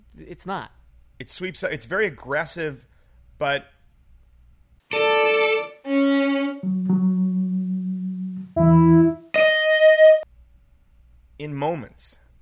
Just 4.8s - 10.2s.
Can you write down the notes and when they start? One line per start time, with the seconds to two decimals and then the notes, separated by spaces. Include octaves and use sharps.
4.93 A4 D5
5.86 C#4
6.63 F#3
6.89 F#3
8.56 E2 E3 E4
9.36 D#5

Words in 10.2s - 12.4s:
in moments,